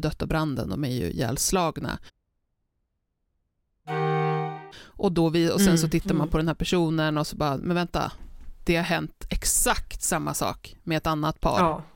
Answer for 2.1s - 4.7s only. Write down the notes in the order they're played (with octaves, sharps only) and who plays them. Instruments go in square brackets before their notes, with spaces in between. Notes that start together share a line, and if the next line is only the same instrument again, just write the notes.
[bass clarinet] D#3 [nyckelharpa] D#4 G4 [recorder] F#5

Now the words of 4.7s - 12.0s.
Och, då vi, och sen Mm, så tittar man mm. på den här personen och så bara, men vänta, det har hänt exakt samma sak med ett annat par Ja.